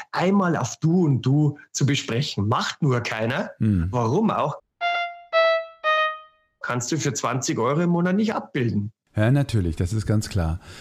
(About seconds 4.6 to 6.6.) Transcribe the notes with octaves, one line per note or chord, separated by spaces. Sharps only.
F5
E5
D#5